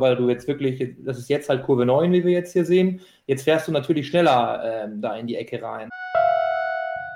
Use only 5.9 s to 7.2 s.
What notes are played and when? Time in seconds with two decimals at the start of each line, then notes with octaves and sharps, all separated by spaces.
5.91 F#5
6.15 E5 F5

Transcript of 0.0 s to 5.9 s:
weil du jetzt wirklich, das ist jetzt halt Kurve 9, wie wir jetzt hier sehen. Jetzt fährst du natürlich schneller ähm, da in die Ecke rein.